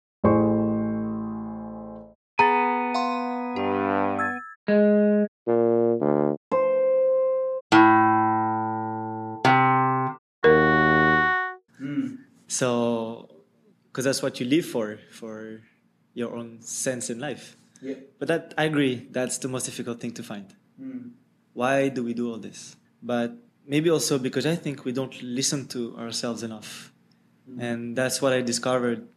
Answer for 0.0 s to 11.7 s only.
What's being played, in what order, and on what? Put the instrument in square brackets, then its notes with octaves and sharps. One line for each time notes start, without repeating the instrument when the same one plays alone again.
[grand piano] A1 A2 G#4 C5 C#6
[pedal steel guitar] B3 G#5 [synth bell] G#4 A6 [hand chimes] A#5
[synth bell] F5 F#5 C6
[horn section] G2 [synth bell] G4
[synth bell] E6 G#6 A6
[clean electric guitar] G#3
[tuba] A#2
D2
[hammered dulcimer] C5
[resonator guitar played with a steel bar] A2
C3
[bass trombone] D#2 [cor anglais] F#4 [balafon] A#4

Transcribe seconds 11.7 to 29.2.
Mm. So, because that's what you live for, for your own sense in life. Yeah. But that, I agree, that's the most difficult thing to find. Mm. Why do we do all this? But maybe also because I think we don't listen to ourselves enough. And that's what I discovered.